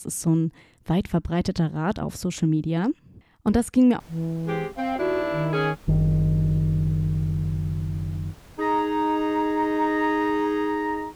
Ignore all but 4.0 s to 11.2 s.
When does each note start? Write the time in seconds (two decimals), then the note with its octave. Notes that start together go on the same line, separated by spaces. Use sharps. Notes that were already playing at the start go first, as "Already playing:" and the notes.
4.08 E3
4.47 G#3 C4 G4
4.77 C4 F5
4.98 D#2 D4 E4 F#4
5.30 D#3
5.53 C#4 G#4
5.88 F#1 D#3
8.59 D#4 G#4 A#5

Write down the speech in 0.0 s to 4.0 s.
ist so ein weit verbreiteter Rat auf Social Media. Und das ging mir